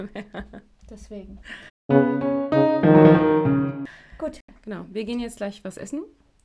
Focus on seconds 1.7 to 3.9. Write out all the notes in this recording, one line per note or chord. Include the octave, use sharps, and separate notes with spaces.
C#3 B3
C#4
C#3 D#4
D#3 F3
F#3
F3
D#3
C#3